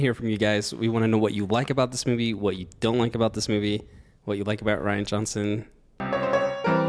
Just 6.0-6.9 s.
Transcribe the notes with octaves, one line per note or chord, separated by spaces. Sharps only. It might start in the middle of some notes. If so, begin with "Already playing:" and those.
Already playing: C#2 C3 G3
C#5
C5
C#5
E3 G3 C4 A#4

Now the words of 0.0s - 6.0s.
to hear from you guys. We want to know what you like about this movie, what you don't like about this movie, what you like about Rian Johnson.